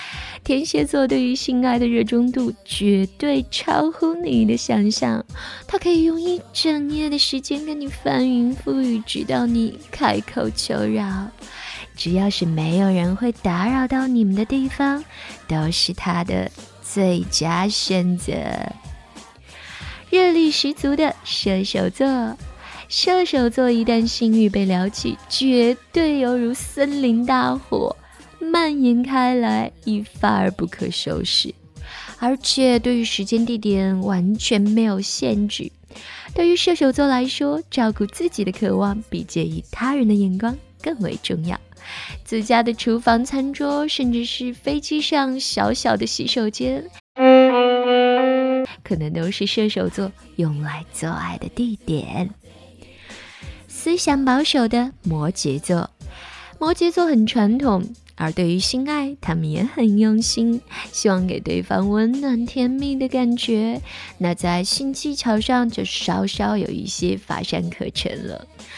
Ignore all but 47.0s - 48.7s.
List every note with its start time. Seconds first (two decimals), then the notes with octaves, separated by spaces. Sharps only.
47.19 C4
47.51 B3
47.85 B3
48.17 C4